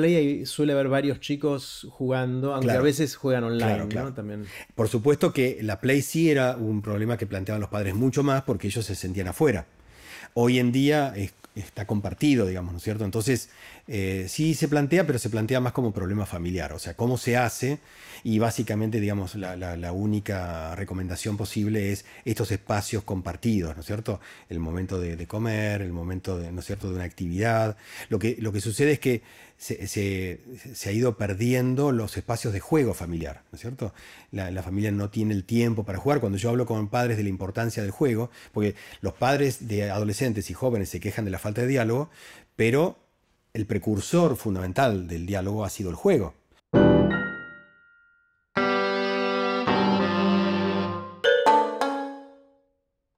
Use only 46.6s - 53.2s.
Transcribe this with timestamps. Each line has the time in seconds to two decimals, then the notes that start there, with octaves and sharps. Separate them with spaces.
46.73 D#1 B2 E3 G3 D4 F#6
47.10 F6 A#6
48.57 G3 B3
49.67 G2 B2 D#3 G3 C4
50.00 G2 F3
51.24 A#4 B4 C#5
51.46 A3 D4
51.81 C#4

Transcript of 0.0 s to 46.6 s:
Play suele haber varios chicos jugando, aunque a veces juegan online, ¿no? También. Por supuesto que la Play sí era un problema que planteaban los padres mucho más porque ellos se sentían afuera. Hoy en día está compartido, digamos, ¿no es cierto? Entonces, eh, sí se plantea, pero se plantea más como problema familiar, o sea, cómo se hace y básicamente, digamos, la, única recomendación posible es estos espacios compartidos, ¿no es cierto? El momento de, comer, el momento, de, ¿no es cierto?, de una actividad. Lo que, lo que sucede es que se, ha ido perdiendo los espacios de juego familiar, ¿no es cierto? La familia no tiene el tiempo para jugar. Cuando yo hablo con padres de la importancia del juego, porque los padres de adolescentes y jóvenes se quejan de la falta de diálogo, pero el precursor fundamental del diálogo ha sido el juego.